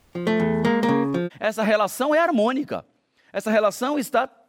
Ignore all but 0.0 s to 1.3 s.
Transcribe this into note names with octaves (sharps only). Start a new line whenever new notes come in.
F3
A3
E2
G#3 A#3
A#3
C#3
F3